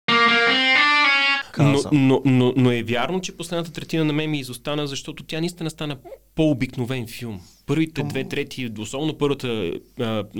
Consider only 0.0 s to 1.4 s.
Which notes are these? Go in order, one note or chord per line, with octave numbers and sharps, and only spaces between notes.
A#3
A#3
C4
D4
C#4